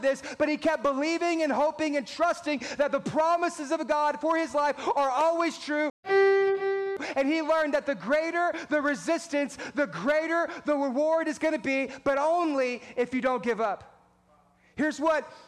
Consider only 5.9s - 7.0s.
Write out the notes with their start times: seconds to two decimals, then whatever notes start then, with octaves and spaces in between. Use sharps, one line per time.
6.06 G4
6.58 G4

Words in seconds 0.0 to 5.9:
this, but he kept believing and hoping and trusting that the promises of God for his life are always true.